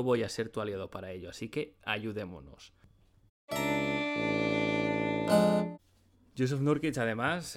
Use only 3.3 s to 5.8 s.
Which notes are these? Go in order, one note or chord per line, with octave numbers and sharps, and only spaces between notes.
C#2 D4 E5 A#5
A1
F2 G#3 F#5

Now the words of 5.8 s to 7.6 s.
Yusuf Nurkic además